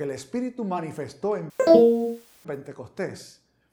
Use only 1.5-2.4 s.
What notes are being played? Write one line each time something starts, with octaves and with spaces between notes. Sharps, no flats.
C5
E4
A#3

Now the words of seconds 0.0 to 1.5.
el Espíritu manifestó en